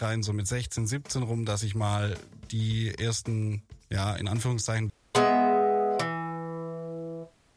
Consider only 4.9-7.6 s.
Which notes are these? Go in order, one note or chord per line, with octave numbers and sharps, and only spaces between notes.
G#3 B3 E5
E3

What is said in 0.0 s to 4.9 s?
rein, so mit 16, 17 rum, dass ich mal die ersten, ja, in Anführungszeichen